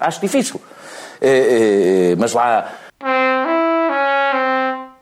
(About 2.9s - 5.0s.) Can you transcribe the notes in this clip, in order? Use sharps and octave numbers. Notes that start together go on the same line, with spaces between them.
C4
E4
C#4
C4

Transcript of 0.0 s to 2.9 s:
Acho difícil. É, é, mas lá